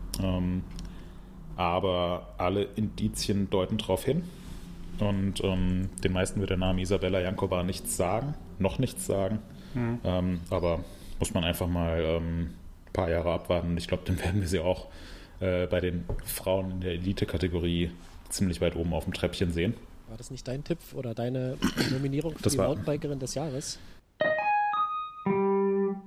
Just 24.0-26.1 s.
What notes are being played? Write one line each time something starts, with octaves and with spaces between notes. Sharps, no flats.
D#5
G#5
D#6
G3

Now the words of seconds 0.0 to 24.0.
ähm, aber alle Indizien deuten darauf hin. Und ähm, den meisten wird der Name Isabella Jankova nichts sagen, noch nichts sagen. Mhm. Ähm, aber muss man einfach mal ein ähm, paar Jahre abwarten. Ich glaube, dann werden wir sie auch äh, bei den Frauen in der Elite-Kategorie ziemlich weit oben auf dem Treppchen sehen. War das nicht dein Tipp oder deine Nominierung für das die war, Mountainbikerin des Jahres?